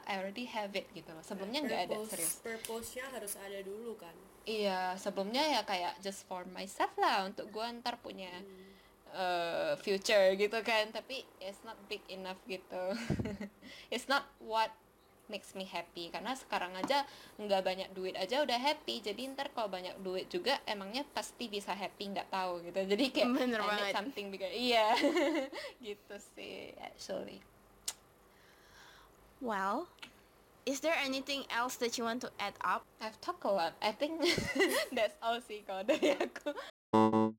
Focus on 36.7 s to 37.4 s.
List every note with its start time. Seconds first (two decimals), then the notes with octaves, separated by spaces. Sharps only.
36.93 A2
37.12 A2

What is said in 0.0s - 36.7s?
I already have it gitu loh. Sebelumnya nggak ada serius. purpose-nya harus ada dulu kan Iya, sebelumnya ya kayak just for myself lah untuk gua ntar punya uh, future gitu kan. Tapi it's not big enough gitu. it's not what makes me happy. Karena sekarang aja nggak banyak duit aja udah happy. Jadi ntar kalau banyak duit juga emangnya pasti bisa happy nggak tahu gitu. Jadi kayak Bener I need something bigger. Iya. Gitu sih actually. Well is there anything else that you want to add up? I've talked a lot. I think that's all sih kalau dari aku,